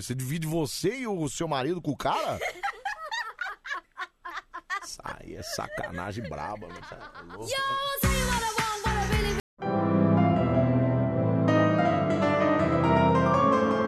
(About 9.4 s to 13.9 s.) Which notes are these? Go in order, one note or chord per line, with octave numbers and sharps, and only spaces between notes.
G#2 E3 G3 C4 G4 G5
F4 F5
E2 B2 G3 C4 E4 E5
E4 E5
A2 E3 G3 C4
D#4 D#5
F5
G2 D3 F#3 E4 E5
E4 E5
D4 D5
D#4 D#5
F2 C3 E3 G3 C4 E4 E5
E4 E5
A#4 A#5
A#4 A#5
C5 C6
D6
G#2 F3 A3 C#4 C#5 C#6
C5 C6
C5 C6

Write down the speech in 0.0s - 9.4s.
Você divide você e o seu marido com o cara? Isso aí é sacanagem braba, né? Tá louco.